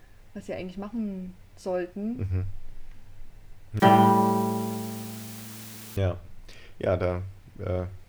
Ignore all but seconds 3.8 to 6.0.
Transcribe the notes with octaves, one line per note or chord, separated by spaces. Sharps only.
A2 G3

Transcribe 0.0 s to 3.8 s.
was sie eigentlich machen sollten. Mhm.